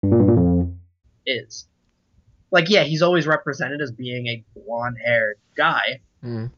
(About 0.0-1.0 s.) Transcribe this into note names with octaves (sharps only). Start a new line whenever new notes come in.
G2
A#2
G2
A#2
F2